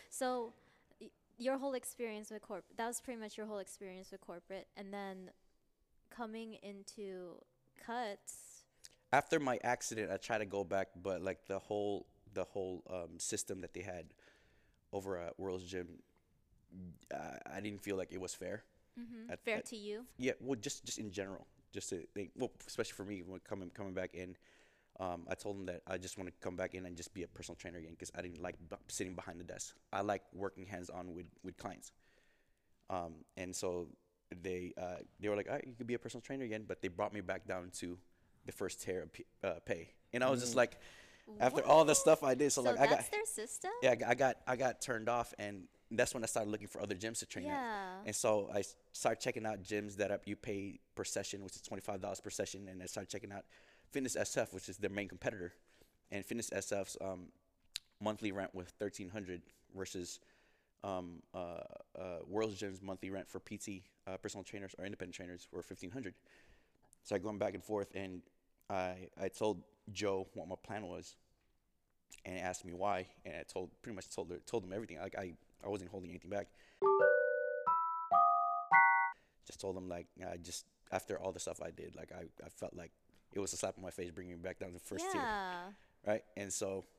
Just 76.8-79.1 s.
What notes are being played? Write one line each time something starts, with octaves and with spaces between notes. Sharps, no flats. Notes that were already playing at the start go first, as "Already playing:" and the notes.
G4 A5 D6
B4 C5 D5 F#6
B5 E6
F5 G5 D6 D#6
G5 A#5 C#6 F#6 B6 C7